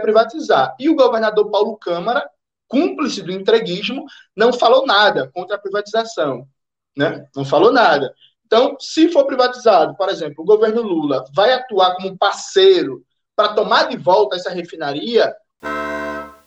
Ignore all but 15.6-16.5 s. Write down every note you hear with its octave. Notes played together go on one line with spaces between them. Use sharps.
D2 C5 E5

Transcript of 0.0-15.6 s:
privatizar. E o governador Paulo Câmara cúmplice do entreguismo, não falou nada contra a privatização. Né? Não falou nada. Então, se for privatizado, por exemplo, o governo Lula vai atuar como parceiro para tomar de volta essa refinaria